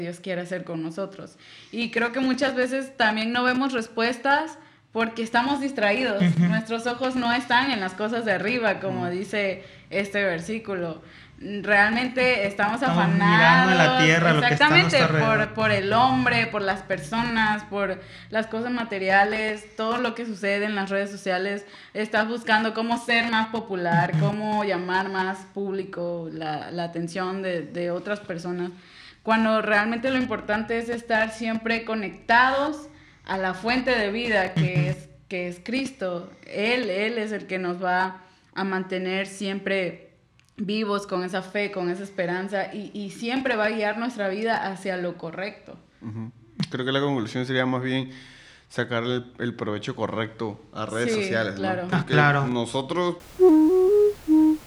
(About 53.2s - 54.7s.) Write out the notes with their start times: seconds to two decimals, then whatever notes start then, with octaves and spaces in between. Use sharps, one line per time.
53.40 F#4
53.49 D#4
53.69 F#4
53.89 G#4
54.28 D#4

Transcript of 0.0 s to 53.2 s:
Dios quiere hacer con nosotros. Y creo que muchas veces también no vemos respuestas porque estamos distraídos. Nuestros ojos no están en las cosas de arriba, como dice este versículo realmente estamos, afanados. Mirando la tierra, exactamente, por, por el hombre, por las personas, por las cosas materiales, todo lo que sucede en las redes sociales. Estás buscando cómo ser más popular, cómo llamar más público la, la atención de, de otras personas. Cuando realmente lo importante es estar siempre conectados a la fuente de vida que es, que es Cristo. Él, Él es el que nos va a mantener siempre vivos con esa fe, con esa esperanza y, y siempre va a guiar nuestra vida hacia lo correcto. Creo que la conclusión sería más bien sacarle el, provecho correcto a redes sociales. Claro. Ah, claro. Nosotros,